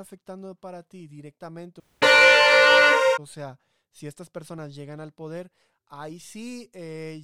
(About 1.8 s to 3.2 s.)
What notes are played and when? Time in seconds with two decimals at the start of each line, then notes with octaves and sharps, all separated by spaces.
2.02 D4 A#4 C5 A#5